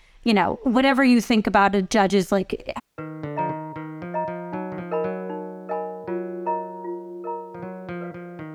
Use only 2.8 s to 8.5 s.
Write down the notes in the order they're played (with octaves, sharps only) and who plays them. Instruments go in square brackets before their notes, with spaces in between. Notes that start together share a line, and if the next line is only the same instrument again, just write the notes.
[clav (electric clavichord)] D#3 [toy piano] B4
[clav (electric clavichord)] D3
[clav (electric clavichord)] F3 [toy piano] D#5 A#5
[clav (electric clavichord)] D#3
[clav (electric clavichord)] D#3 [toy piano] B4
[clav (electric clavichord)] F3
[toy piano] D#5 A#5
[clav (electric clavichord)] F3
[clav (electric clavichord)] F#3 [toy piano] D#4
[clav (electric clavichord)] D#3
F3
[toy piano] A#4 D#5 G#5 B5
[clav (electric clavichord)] F#3
[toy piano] D#4
A#4 D#5 G#5 B5
[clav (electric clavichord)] F#3 [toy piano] F4
[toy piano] A#4 D#5 A#5
F4
A#4 D#5 A#5
[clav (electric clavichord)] F3
[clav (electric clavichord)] F#3 [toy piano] F#4
[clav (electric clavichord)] F3
[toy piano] B4 D5 F5
[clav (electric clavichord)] F3
D#3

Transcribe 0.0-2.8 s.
you know, whatever you think about a judge's like